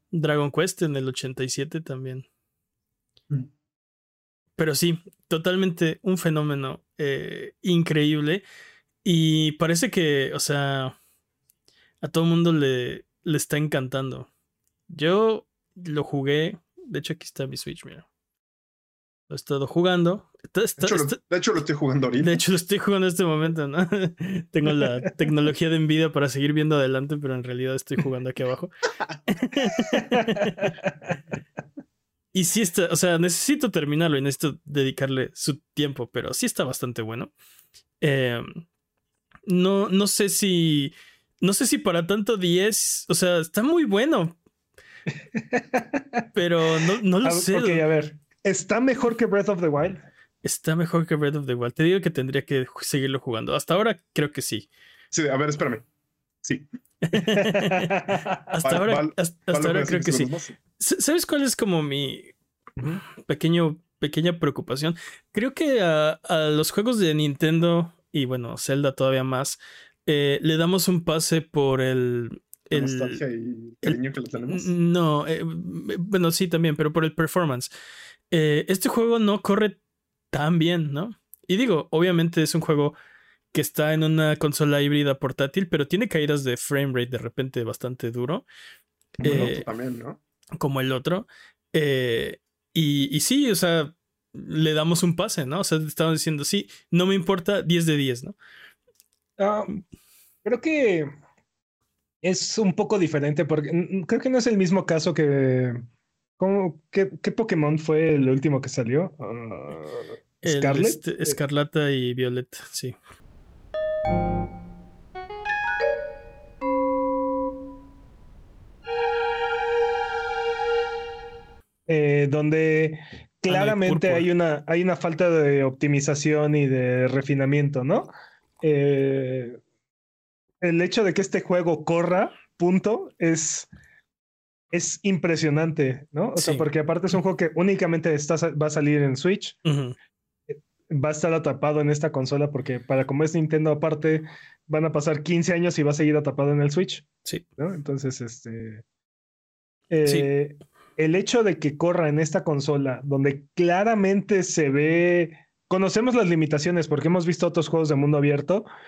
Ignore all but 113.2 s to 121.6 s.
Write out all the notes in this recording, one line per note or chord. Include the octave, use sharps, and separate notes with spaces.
D#5
G#1 F3 G5
F#4
G#4
G#5 G#6 A6
A#5 F#6
A#4 C#5 D5
C#4 C5 B5
A#4 G5 G#5 F6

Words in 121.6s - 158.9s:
Eh, donde claramente púrpura. hay una, hay una falta de optimización y de refinamiento, ¿no? Eh, el hecho de que este juego corra, punto, es, es impresionante, ¿no? O sea, Sí. porque aparte es un juego que únicamente está, va a salir en Switch, Ujú. va a estar atrapado en esta consola, porque para como es Nintendo aparte, van a pasar 15 años y va a seguir atrapado en el Switch. Sí. ¿no? Entonces, este. eh, El hecho de que corra en esta consola, donde claramente se ve. Conocemos las limitaciones porque hemos visto otros juegos de mundo abierto